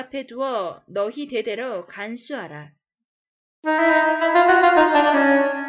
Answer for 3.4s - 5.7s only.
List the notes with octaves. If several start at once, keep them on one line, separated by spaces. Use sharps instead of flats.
D#4
E4
D#4
E4
F4
F#4
F4
D#4
D4
D4
C#4